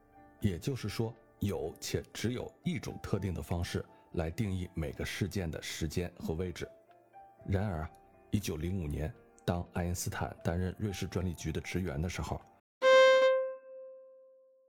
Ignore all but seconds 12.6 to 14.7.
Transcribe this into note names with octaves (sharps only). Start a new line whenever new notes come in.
C5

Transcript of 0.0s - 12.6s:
也就是说，有且只有一种特定的方式来定义每个事件的时间和位置。然而，一九零五年，当爱因斯坦担任瑞士专利局的职员的时候，